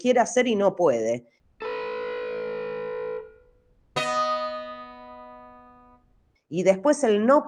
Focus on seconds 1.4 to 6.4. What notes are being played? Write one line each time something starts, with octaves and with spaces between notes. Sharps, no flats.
A4 B4
B3 D#5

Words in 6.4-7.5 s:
Y después el no